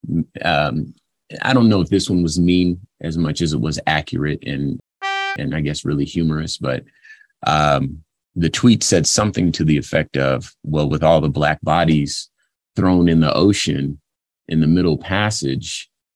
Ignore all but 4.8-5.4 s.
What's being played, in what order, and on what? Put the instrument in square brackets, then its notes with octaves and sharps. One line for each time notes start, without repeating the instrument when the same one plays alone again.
[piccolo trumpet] G4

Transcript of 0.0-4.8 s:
um, I don't know if this one was mean as much as it was accurate and